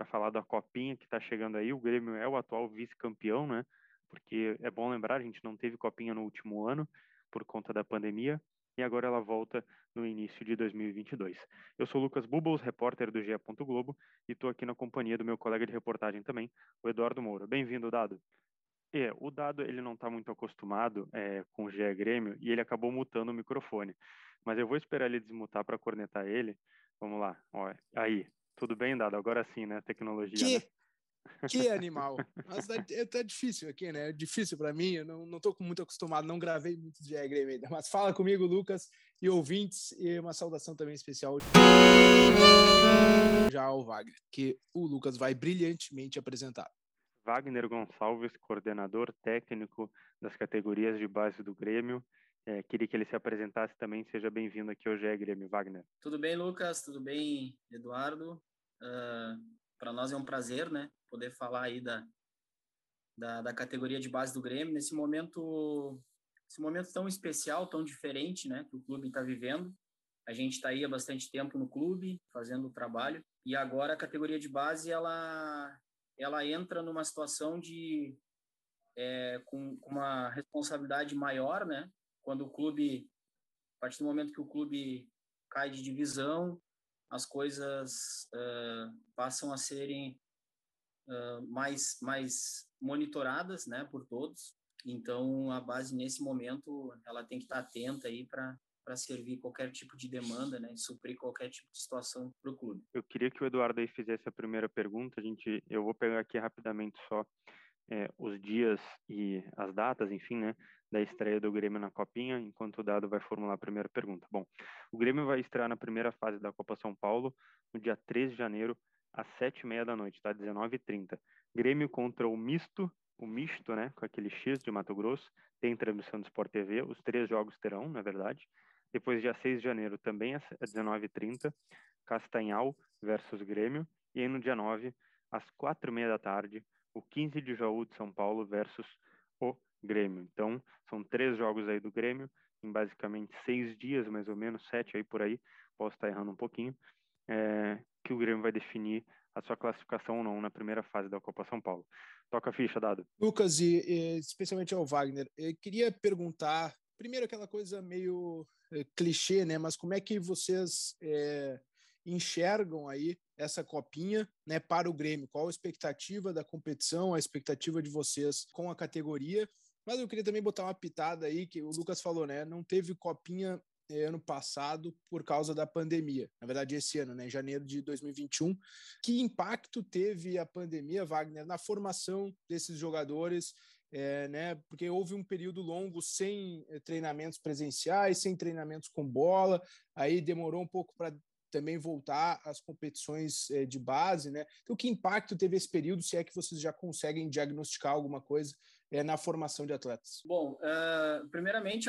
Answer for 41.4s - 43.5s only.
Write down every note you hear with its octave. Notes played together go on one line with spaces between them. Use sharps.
F#3 B3 F4 G#4 C#5
G#3 D5
G#3 A3